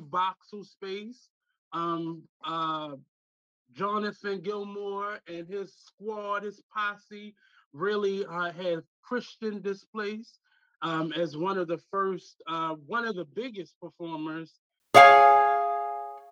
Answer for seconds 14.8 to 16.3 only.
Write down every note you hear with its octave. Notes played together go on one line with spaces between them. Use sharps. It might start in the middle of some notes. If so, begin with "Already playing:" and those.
G#4 C#5 F5 F#5 G#5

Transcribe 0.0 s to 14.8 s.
voxel space. Um uh Jonathan Gilmore and his squad, his posse, really uh, had Christian displaced um, as one of the first, uh, one of the biggest performers